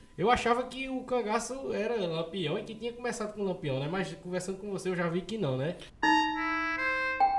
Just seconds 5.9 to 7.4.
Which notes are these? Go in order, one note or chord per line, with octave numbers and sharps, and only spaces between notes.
D#4 A#5
E4
C5
G5